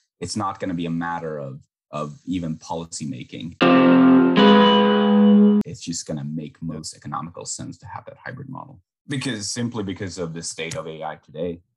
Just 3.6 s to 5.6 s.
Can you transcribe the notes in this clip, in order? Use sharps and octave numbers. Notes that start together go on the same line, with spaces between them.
C3 F3
G#3 B4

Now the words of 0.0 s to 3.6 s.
it's not going to be a matter of of even policy making.